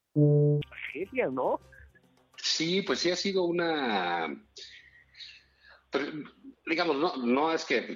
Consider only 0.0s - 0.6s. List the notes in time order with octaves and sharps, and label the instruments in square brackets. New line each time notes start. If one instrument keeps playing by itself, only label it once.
[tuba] D3